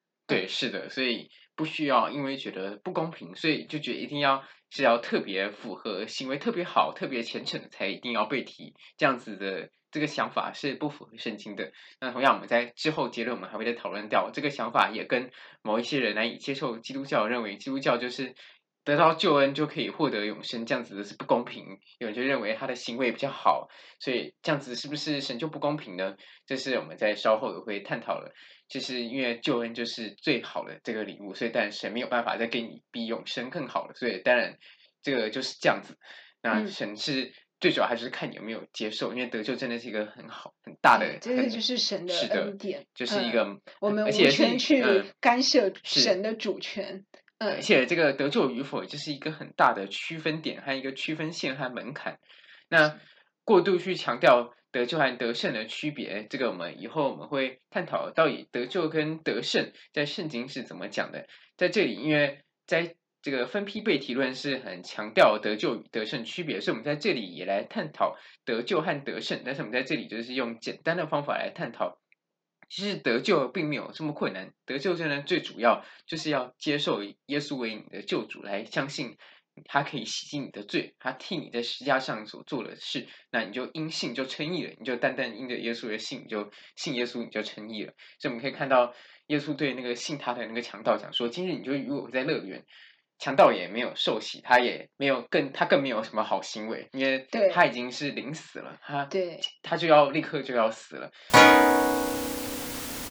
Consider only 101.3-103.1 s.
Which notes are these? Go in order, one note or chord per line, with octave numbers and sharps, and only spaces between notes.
B3 C#4 D#4 A#4 B4 C#5